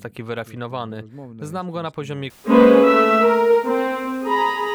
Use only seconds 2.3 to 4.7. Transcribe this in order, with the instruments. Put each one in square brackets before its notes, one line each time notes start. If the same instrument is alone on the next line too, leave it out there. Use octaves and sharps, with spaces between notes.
[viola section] G#3 A#3 C#4 G#4 B4 C5
A3 E5
A#4
C4
G#4 A#5 B5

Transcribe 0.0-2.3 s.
taki wyrafinowany. Znam go na poziomie